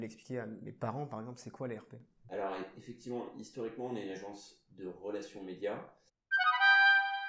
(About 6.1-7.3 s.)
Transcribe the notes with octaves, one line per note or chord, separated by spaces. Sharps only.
G6
F#5
D#6
B5
G5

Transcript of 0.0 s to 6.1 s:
l'expliquer à mes parents, par exemple, c'est quoi les RP Alors, effectivement, historiquement, on est une agence de relations médias.